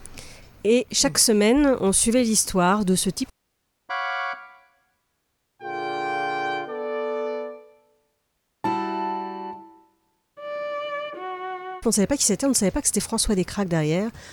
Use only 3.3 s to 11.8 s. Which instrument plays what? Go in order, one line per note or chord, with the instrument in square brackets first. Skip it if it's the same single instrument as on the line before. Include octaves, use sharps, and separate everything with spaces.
[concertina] C#5 F5 F#5 B5 C#6 D6
[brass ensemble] A#2 D3 F4 G#4 G5
B3 A4 D5
[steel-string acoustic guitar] G3 E4 F#4 [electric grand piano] A5
[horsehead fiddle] D5
F#4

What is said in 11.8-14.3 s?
On ne savait pas qui c'était, on ne savait pas que c'était François Descraques derrière.